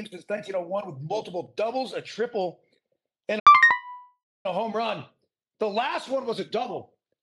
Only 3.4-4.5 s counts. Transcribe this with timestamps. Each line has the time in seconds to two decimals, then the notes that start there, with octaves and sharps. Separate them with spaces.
3.47 D6
3.55 C6
3.63 A#6
3.71 B5